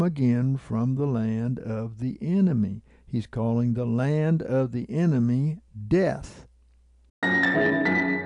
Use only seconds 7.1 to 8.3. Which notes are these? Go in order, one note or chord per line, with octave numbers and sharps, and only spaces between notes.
F#2 A#6
A6
D#3 G#3 C#4 E4
F#2 B6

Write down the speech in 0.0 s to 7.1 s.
again from the land of the enemy. He's calling the land of the enemy death.